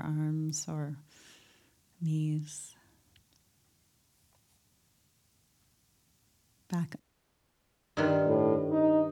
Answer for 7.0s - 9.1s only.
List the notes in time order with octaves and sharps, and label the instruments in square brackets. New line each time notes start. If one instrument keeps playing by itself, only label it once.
[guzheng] G2 D#3 F4
[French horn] A2
D#4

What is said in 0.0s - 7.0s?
arms or knees. Back